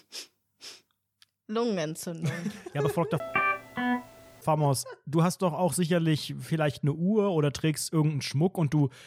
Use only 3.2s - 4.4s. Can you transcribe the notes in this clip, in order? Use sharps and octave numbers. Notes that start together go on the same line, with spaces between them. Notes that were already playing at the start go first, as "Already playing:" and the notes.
Already playing: E5
G4 D5
B3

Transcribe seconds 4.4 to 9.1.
Farmhaus, du hast doch auch sicherlich vielleicht eine Uhr oder trägst irgendeinen Schmuck und du